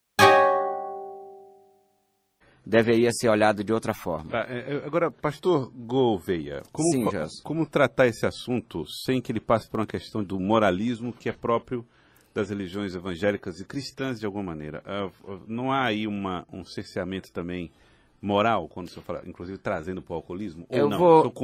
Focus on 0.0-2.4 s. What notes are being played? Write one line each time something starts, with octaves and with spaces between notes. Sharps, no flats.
F#4 G4 C#5 D#5 G#5